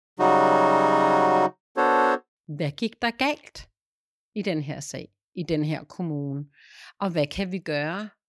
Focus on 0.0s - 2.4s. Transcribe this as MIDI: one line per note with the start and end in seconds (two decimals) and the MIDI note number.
0.19 1.46 49
0.19 1.46 54
0.19 1.46 55
0.19 1.46 63
0.19 1.46 66
1.77 2.14 59
1.77 2.14 62
1.77 2.14 66
1.77 2.14 69
1.77 2.14 72
1.77 2.14 73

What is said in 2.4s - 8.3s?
hvad gik der galt i den her sag, i den her kommune? Og hvad kan vi gøre,